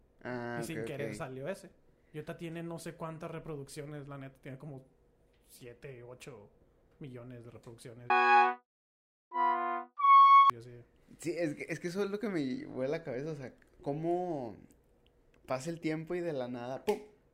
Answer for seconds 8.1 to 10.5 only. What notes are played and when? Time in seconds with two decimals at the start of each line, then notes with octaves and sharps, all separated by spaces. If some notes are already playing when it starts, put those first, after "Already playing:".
Already playing: B3 F#4 G#5
9.33 B3 F4 B5
10.00 C#6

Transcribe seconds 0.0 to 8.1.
Ah, y sin querer salió ese. Y ahorita tiene no sé cuántas reproducciones, la neta. Tiene como 7, 8 millones de reproducciones.